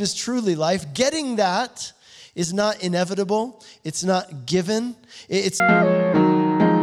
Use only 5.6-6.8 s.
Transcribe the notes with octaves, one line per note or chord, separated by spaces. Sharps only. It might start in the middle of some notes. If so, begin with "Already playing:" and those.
Already playing: F#3 A#3 F5
F3 G#3
C#5
D#3 F#3 D#4
F3 G#3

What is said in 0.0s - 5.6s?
is truly life, getting that is not inevitable. It's not given. It's